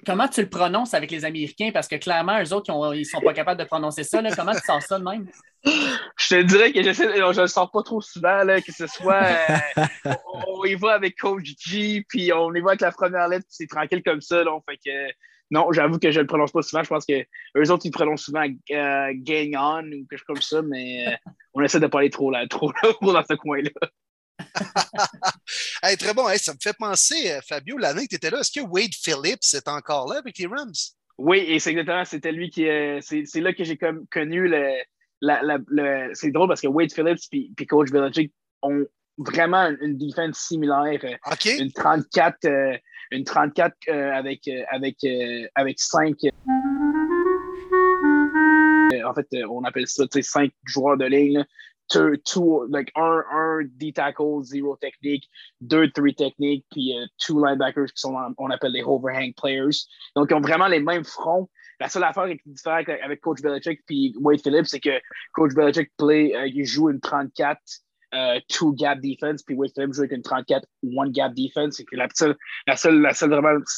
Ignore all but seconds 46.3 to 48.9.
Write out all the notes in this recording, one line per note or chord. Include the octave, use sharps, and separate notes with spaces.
C4
C#4
D4
D#4
F4
F#4
F#4
D4
D#4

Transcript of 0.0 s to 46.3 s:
Comment tu le prononces avec les Américains? Parce que clairement, eux autres, ils ne sont pas capables de prononcer ça. Là. Comment tu sors ça de même? Je te dirais que j'essaie, je le sors pas trop souvent, là, que ce soit euh, on, y va avec Coach G, puis on y va avec la première lettre, puis c'est tranquille comme ça. Là, fait que non, j'avoue que je le prononce pas souvent. Je pense que eux autres, ils le prononcent souvent euh, Gang On ou quelque chose comme ça, mais euh, on essaie de pas aller trop là, trop, dans ce coin-là. très bon. ça me fait penser, Fabio, l'année que tu étais là, est-ce que Wade Phillips est encore là avec les Rams? Oui, et c'est exactement, c'était lui qui. c'est là que j'ai connu le, c'est drôle parce que Wade Phillips et Coach Belichick ont vraiment une défense similaire. Euh, une 34, euh, une 34 euh, avec, avec, avec 5,